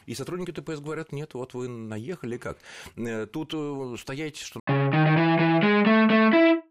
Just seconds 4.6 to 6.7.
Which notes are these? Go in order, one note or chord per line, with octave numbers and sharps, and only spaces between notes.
C#3
D#3
D#3
E3
E3
G#3
A3
A3
E4